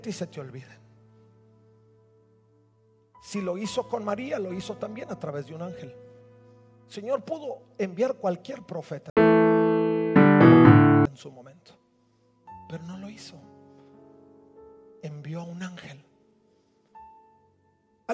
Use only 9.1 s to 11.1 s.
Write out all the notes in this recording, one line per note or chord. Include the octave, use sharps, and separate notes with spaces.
E3 A3
D3 G3
B2 E3
B2
A2 D3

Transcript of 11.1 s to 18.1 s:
en su momento, pero no lo hizo. Envió a un ángel. A